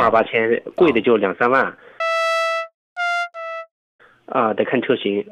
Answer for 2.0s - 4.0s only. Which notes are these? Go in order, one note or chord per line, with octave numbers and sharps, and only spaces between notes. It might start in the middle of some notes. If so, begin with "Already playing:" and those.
Already playing: E5
F5
E5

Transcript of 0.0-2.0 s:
二八千，贵的就两三万，